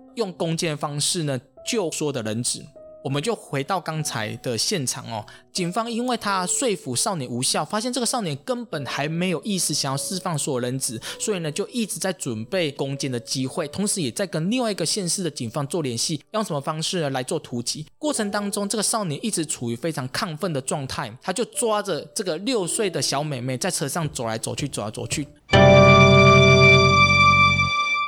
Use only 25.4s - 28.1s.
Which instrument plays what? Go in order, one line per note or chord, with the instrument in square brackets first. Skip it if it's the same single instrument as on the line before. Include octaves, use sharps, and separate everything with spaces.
[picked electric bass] F#1 [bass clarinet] C3 [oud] G3 [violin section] D6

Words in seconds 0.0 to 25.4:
用弓箭方式呢，救所有的人质。我们就回到刚才的现场哦。警方因为他说服少年无效，发现这个少年根本还没有意识想要释放所有人质，所以呢，就一直在准备攻坚的机会，同时也在跟另外一个县市的警方做联系，用什么方式来做突击。过程当中，这个少年一直处于非常亢奋的状态，他就抓着这个六岁的小妹妹在车上走来走去，走来走去。